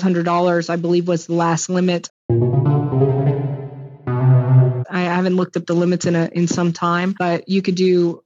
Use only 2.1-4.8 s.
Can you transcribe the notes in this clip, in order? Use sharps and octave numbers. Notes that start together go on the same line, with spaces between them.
A#2
B2
C#3
D3
C3
C#3
C3
C#3
D3
B2
C3
B2
C3
B2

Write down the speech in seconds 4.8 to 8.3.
I haven't looked up the limits in a, in some time, but you could do